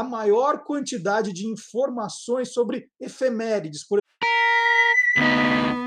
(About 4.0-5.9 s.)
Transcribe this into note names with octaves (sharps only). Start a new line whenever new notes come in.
A#4 B6
D2 B3 D#4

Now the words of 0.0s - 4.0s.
maior quantidade de informações sobre efemérides, por